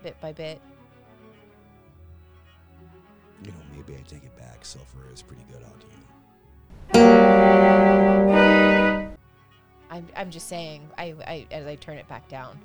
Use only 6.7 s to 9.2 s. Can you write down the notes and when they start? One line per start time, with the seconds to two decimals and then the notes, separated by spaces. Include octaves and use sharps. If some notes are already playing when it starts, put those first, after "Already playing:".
6.94 F#3 G3 A#3 G4
8.30 D#4 B4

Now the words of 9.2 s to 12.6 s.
I'm, I'm just saying, I, I, as I turn it back down,